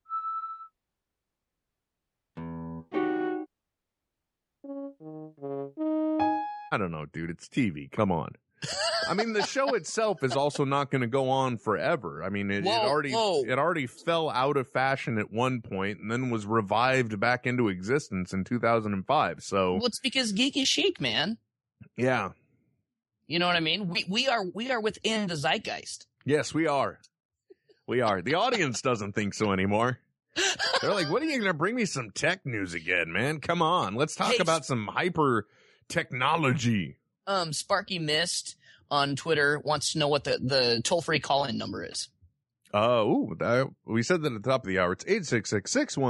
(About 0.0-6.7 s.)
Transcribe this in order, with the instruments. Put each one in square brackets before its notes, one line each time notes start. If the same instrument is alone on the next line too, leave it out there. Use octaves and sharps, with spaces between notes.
[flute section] E6
[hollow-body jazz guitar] E2
[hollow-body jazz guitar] D#4 G4 C#5 [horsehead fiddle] F#4
[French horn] C#4
D#3
C#3
D#4
[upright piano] G#5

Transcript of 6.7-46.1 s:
I don't know, dude. It's TV. Come on. I mean, the show itself is also not going to go on forever. I mean, it, Whoa, it already, whoa. it already fell out of fashion at one point and then was revived back into existence in 2005. So Well, it's because geek is chic, man. yeah, You know what I mean? We we are we are within the zeitgeist. Yes, we are. We are. The audience doesn't think so anymore. They're like, what are you going to bring me some tech news again, man? Come on. Let's talk Hey, about some hyper technology. Um, Sparky Mist on Twitter wants to know what the the toll free call in number is. Uh, we said that at the top of the hour. It's